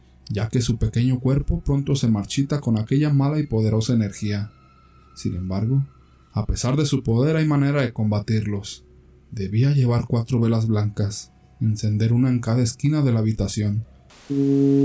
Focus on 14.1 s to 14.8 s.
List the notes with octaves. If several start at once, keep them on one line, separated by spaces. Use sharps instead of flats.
C#3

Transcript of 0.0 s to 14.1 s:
ya que su pequeño cuerpo pronto se marchita con aquella mala y poderosa energía. Sin embargo, a pesar de su poder hay manera de combatirlos. Debía llevar cuatro velas blancas, encender una en cada esquina de la habitación,